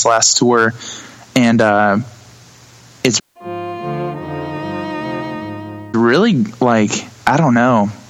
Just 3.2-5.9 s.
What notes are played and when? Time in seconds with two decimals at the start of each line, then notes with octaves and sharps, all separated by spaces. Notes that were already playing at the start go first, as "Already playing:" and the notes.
3.42 G#2 F3 F4
3.81 D2 D3 F3
4.20 F2 D3 F3 D#4
4.60 G2 F3
4.98 D2 C3 F3
5.38 G#2 F3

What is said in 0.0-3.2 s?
last tour, and uh, it's